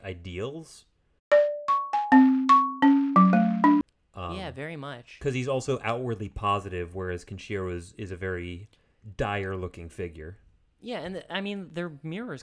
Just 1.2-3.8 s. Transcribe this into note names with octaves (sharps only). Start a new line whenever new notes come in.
D5
C#6
G#5
C4
C#6
C#4
F#3
A3
D4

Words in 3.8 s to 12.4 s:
yeah, very much. because he's also outwardly positive whereas Kenshiro is, is a very dire looking figure Yeah, and th- I mean they're mirrors